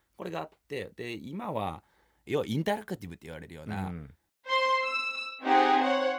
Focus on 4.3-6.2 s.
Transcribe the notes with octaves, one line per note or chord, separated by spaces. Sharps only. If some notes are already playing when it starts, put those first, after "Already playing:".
C5 C6
E6
C4 D#4 G4 G#4 F#5
C5 C#5 F#5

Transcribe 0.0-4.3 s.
これがあってで今は要はインタラクティブって言われるような、うん